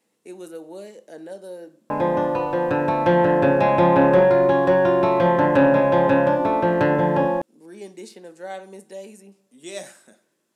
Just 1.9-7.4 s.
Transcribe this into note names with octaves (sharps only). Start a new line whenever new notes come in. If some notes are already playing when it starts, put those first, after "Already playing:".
Already playing: D3 G#3 B3
F3
D4
B3
F3
D3
A3
F3
D3
C#3
G#3
F3
C#3
F#3
F4
C#4
F#3
F4
A3
F3
D3
C#3
G#3
F3
C#3
D4
A3
F3
D3
F3
C#4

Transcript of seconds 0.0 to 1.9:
it was a what? Another